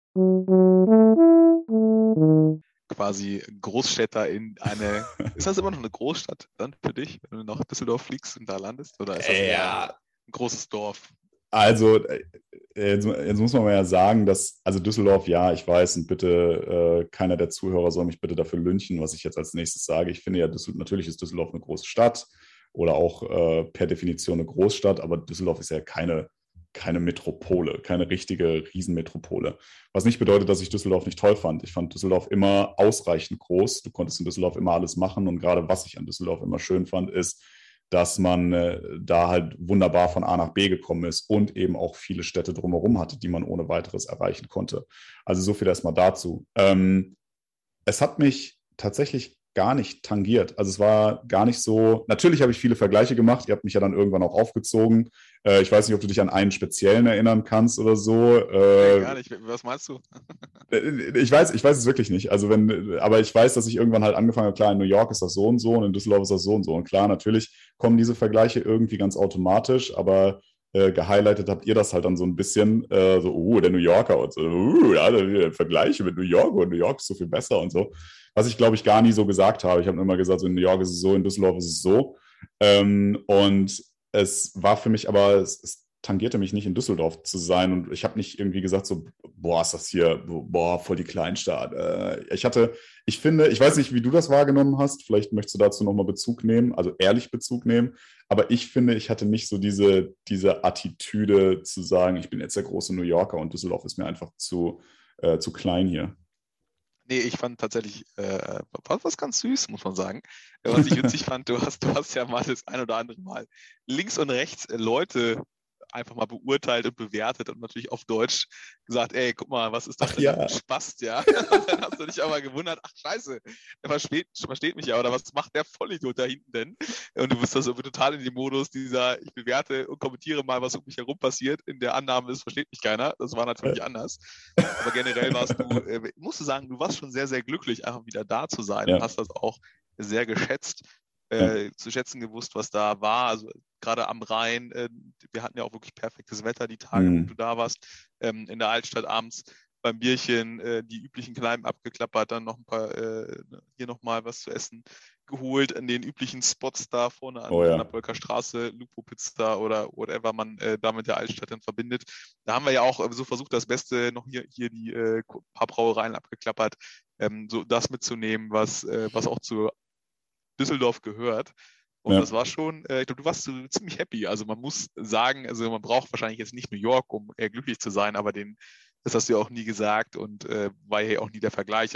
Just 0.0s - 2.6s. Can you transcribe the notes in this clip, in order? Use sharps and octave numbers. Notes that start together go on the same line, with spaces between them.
F#3
F#3
A3
E4
A3
D#3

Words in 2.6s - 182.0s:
quasi Großstädter in eine, ist das immer noch eine Großstadt dann für dich, wenn du nach Düsseldorf fliegst und da landest? Oder ist das ja. ein großes Dorf? Also, äh, jetzt, jetzt, muss man mal ja sagen, dass, also Düsseldorf, ja, ich weiß, und bitte, äh, keiner der Zuhörer soll mich bitte dafür lynchen, was ich jetzt als nächstes sage. Ich finde ja, Düsseldorf, natürlich ist Düsseldorf eine große Stadt oder auch äh, per Definition eine Großstadt, aber Düsseldorf ist ja keine, keine Metropole, keine richtige Riesenmetropole. Was nicht bedeutet, dass ich Düsseldorf nicht toll fand. Ich fand Düsseldorf immer ausreichend groß. Du konntest in Düsseldorf immer alles machen und gerade was ich an Düsseldorf immer schön fand, ist, dass man äh, da halt wunderbar von A nach B gekommen ist und eben auch viele Städte drumherum hatte, die man ohne weiteres erreichen konnte. Also so viel erstmal dazu. Ähm, es hat mich tatsächlich gar nicht tangiert. Also es war gar nicht so, natürlich habe ich viele Vergleiche gemacht, ihr habt mich ja dann irgendwann auch aufgezogen. Äh, ich weiß nicht, ob du dich an einen speziellen erinnern kannst oder so. Äh, gar nicht, was meinst du? Äh, ich weiß, ich weiß es wirklich nicht. Also wenn, aber ich weiß, dass ich irgendwann halt angefangen habe, klar, in New York ist das so und so und in Düsseldorf ist das so und so. Und klar, natürlich kommen diese Vergleiche irgendwie ganz automatisch, aber äh, gehighlightet habt ihr das halt dann so ein bisschen, äh, so, uh, der New Yorker und so, uh, ja, der Vergleiche mit New York und New York ist so viel besser und so. Was ich, glaube ich, gar nie so gesagt habe. Ich habe immer gesagt, so in New York ist es so, in Düsseldorf ist es so. Ähm, und es war für mich aber, es, es tangierte mich nicht in Düsseldorf zu sein und ich habe nicht irgendwie gesagt so, boah, ist das hier, boah, voll die Kleinstadt. Äh, ich hatte, ich finde, ich weiß nicht, wie du das wahrgenommen hast, vielleicht möchtest du dazu nochmal Bezug nehmen, also ehrlich Bezug nehmen, aber ich finde, ich hatte nicht so diese, diese Attitüde zu sagen, ich bin jetzt der große New Yorker und Düsseldorf ist mir einfach zu, äh, zu klein hier. Nee, ich fand tatsächlich äh, was, was ganz süß, muss man sagen. Was ich witzig fand, du hast, du hast ja mal das ein oder andere Mal links und rechts Leute einfach mal beurteilt und bewertet und natürlich auf Deutsch gesagt, ey, guck mal, was ist das denn ja. Spaß, ja? und dann hast du dich aber gewundert, ach scheiße, der versteht, versteht mich ja, oder was macht der Vollidiot da hinten denn? Und du bist da so total in dem Modus dieser, ich bewerte und kommentiere mal, was um mich herum passiert, in der Annahme, es versteht mich keiner. Das war natürlich ja. anders. Aber generell warst du, äh, musst du sagen, du warst schon sehr, sehr glücklich, einfach wieder da zu sein ja. und hast das auch sehr geschätzt äh, zu schätzen gewusst, was da war. Also gerade am Rhein, äh, wir hatten ja auch wirklich perfektes Wetter die Tage, mhm. wo du da warst, ähm, in der Altstadt abends beim Bierchen äh, die üblichen Kneipen abgeklappert, dann noch ein paar, äh, hier nochmal was zu essen geholt in den üblichen Spots da vorne an, oh, ja. der Bolker Straße, Lupo Pizza oder whatever man äh, da mit der Altstadt dann verbindet. Da haben wir ja auch äh, so versucht, das Beste noch hier, hier die äh, paar Brauereien abgeklappert, ähm, so das mitzunehmen, was, äh, was auch zu Düsseldorf gehört. Und ja. das war schon, äh, ich glaube, du warst so ziemlich happy. Also man muss sagen, also man braucht wahrscheinlich jetzt nicht New York, um eher glücklich zu sein, aber den, das hast du ja auch nie gesagt und äh, war ja auch nie der Vergleich,